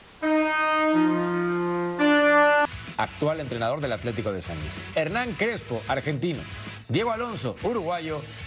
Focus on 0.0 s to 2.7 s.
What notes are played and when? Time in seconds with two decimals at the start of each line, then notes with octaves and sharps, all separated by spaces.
0.23 D#4
0.94 F3
1.99 D4